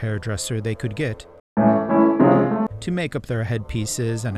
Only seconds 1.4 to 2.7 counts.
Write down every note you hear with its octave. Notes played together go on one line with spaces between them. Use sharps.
A2 E3 A3 C#4
E3 A3 C#4 E4
C3 F3 G#3 C#4 F4
A3